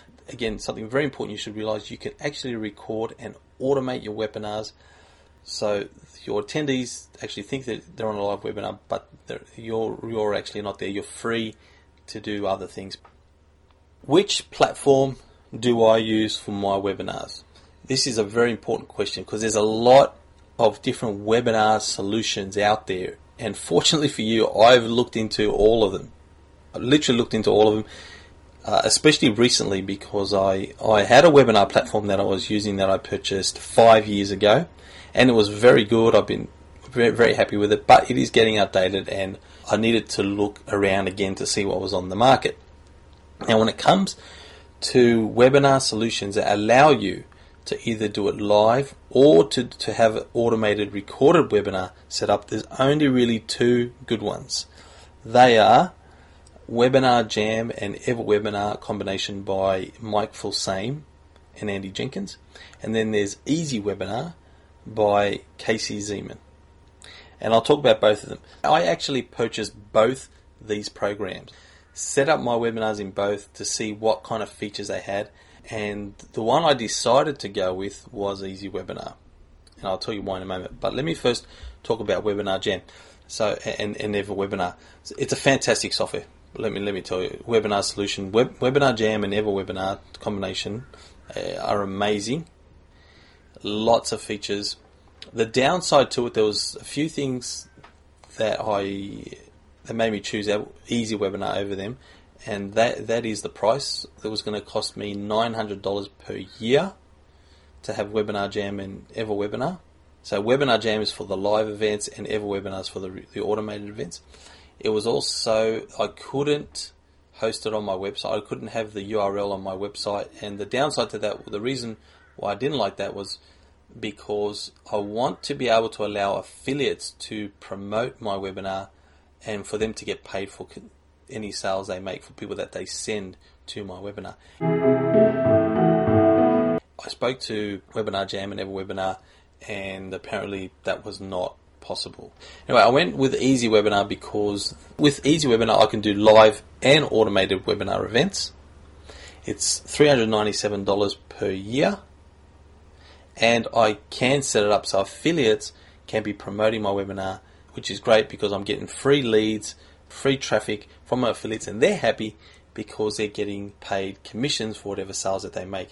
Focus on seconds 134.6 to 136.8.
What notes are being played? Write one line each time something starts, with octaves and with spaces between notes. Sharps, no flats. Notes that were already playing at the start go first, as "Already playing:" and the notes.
Already playing: C3 E3 G#4
C3
A3
A2
E3 F#4
A2
B3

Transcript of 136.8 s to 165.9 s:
I spoke to Webinar Jam and EverWebinar, and apparently that was not possible. Anyway, I went with Easy Webinar because with Easy Webinar I can do live and automated webinar events. It's $397 per year, and I can set it up so affiliates can be promoting my webinar, which is great because I'm getting free leads, free traffic from my affiliates, and they're happy because they're getting paid commissions for whatever sales that they make.